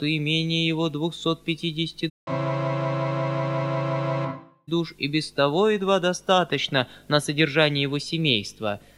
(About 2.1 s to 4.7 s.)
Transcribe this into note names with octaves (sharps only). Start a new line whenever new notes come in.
C#3 E3 C4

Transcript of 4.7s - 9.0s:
душ и без того едва достаточно на содержание его семейства,